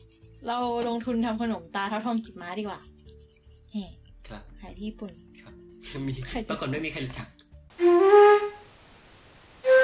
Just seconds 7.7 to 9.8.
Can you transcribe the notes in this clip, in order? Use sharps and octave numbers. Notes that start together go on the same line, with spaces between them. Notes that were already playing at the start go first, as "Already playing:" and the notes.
F4
G4
G#4
C5